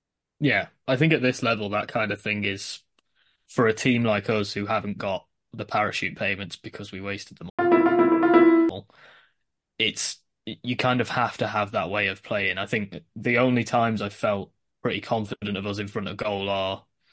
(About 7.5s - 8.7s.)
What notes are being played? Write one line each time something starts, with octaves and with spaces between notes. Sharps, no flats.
F4
E4
F4
E4
E4
F4
E4